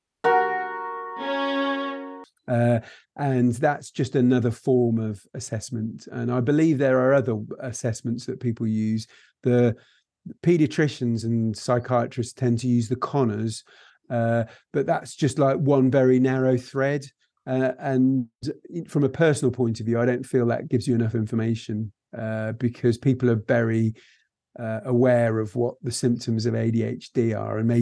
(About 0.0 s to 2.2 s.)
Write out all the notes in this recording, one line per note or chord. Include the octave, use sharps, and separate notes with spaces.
F#4 A#4
C#4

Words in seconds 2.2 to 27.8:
uh, and that's just another form of assessment. And I believe there are other assessments that people use. The pediatricians and psychiatrists tend to use the Conners, uh, but that's just like one very narrow thread. Uh, and from a personal point of view, I don't feel that gives you enough information uh, because people are very uh, aware of what the symptoms of ADHD are and may